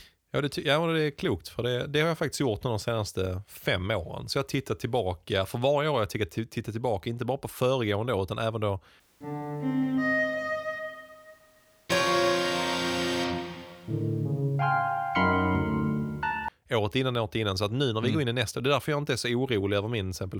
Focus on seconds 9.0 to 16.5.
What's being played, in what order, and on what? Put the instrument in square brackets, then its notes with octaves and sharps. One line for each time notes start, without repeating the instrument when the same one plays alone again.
[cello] D3
C4
D#5
D#5
[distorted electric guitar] F2 A#4 [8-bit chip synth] F3 A#5 G6 [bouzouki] F4 C#5
[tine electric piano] A2 D3 D#3
C#3
F5 G5 G#5 C6 F6
F#2 D#4 B5 C6 F6 C#7
D2
A5 A#5 F#6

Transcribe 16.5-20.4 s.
året innan, året innan. Så att nu när vi Mm. går in i nästa, det är därför jag inte är så orolig över min exempel